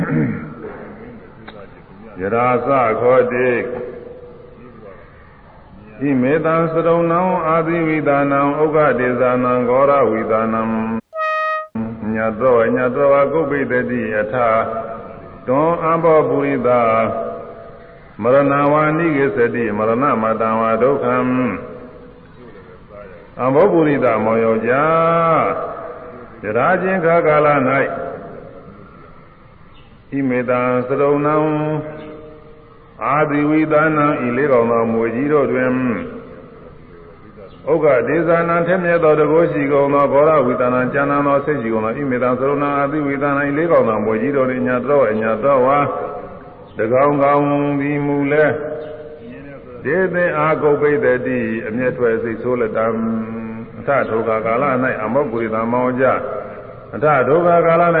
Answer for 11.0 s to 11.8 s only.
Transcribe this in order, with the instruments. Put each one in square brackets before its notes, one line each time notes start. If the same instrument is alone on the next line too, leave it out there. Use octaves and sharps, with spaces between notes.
[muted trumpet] D#5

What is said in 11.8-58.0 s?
ညတောညတောကုပ္ပိတတိအထာတွန်အဘောပုရိသမရဏဝါနိကေသတိမရဏမတံဝါဒုက္ခံအဘောပုရိသမောင်ယောက်ျားယရာချင်းခါကာလ၌ဣမေတံသရုံနံအာဒီဝိသနာဤလေးကောင်သောမွေကြီးတို့တွင်ဥက္ကဒေဇာနံထက်မြက်သောတကောရှိကုန်သောဘောရဝိသနာကျမ်းနာသောစိတ်ရှိကုန်သောဣမေတံသရုံနံအာဒီဝိသနာဤလေးကောင်သောမွေကြီးတို့တွင်ညာတော်အညာတော်ဝါတကောင်ကောင်ဒီမူလဲဒေသင်အာဂုတ်ပိတတိအမျက်ထွက်စိတ်ဆိုးလက်တံအထဒုက္ခကာလ၌အမောပုရိသမောကြအထဒုက္ခကာလ၌